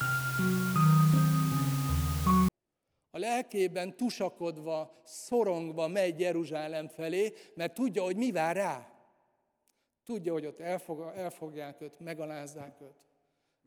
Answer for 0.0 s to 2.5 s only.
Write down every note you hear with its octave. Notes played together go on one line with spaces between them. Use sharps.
C3 F6
F#3
D#3 D#6
C4
C#3
D#2
F#3 C#6